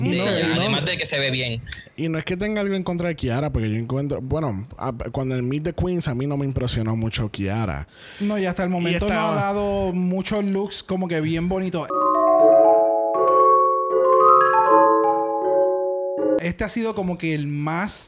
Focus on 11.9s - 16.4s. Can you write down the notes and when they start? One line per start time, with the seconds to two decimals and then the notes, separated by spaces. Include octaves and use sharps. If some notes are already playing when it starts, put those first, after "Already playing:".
Already playing: D#4 F#4 C#5 C#6 D#6
12.01 C6
12.15 E5
12.27 F#5
12.39 E4 A4 C#5 E5
12.52 F#5
12.64 G#5
13.14 F#4 A4 C5 C#6
13.28 C#6
13.40 C#6
13.90 F#4 A4 C5
14.04 C6
14.12 C#6
14.20 D#6
14.28 E6
14.41 G#6
14.53 A5
14.66 E4 A4 C#5 C6
15.04 G#5
15.42 F#4 C#5
16.18 D#4 G#4 C5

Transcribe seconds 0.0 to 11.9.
de no, ella, no. además de que se ve bien. Y no es que tenga algo en contra de Kiara, porque yo encuentro, bueno, a- cuando el Meet the Queens a mí no me impresionó mucho Kiara. No, y hasta el momento no ha dado muchos looks como que bien bonitos.